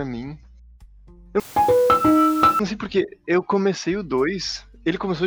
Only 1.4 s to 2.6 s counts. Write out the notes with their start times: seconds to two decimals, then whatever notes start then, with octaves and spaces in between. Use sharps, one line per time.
1.56 G#5
1.68 B4
1.90 E6
2.04 D#4
2.43 E6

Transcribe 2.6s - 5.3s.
não sei porque eu comecei o 2, ele começou,